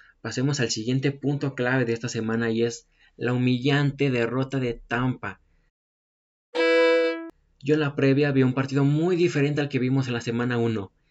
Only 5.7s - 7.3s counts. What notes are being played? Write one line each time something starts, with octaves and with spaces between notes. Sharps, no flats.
E4 B4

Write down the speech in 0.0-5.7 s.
Pasemos al siguiente punto clave de esta semana y es la humillante derrota de Tampa.